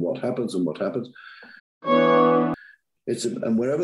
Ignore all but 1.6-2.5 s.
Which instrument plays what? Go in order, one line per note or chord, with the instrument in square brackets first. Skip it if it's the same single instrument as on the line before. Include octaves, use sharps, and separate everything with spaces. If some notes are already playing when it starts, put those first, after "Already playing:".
[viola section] E3 B3 D4 C#5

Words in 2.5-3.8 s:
It's a, and wherever